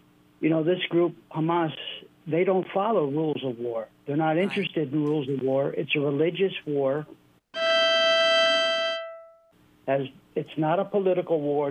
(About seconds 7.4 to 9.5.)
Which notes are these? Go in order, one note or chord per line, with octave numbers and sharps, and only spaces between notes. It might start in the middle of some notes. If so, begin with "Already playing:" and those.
E5 G6